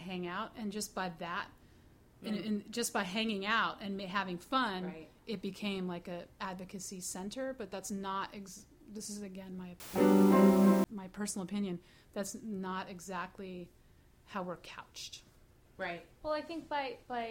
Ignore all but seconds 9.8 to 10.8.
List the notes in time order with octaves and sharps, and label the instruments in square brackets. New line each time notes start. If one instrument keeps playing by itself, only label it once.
[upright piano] F#3 B3 D4 [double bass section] G3
[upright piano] F#3 C4 E4
F#3 C4 E4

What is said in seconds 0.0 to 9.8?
hang out and just by that and, mm. and just by hanging out and ma- having fun Right. it became like a advocacy center but that's not ex- this is again my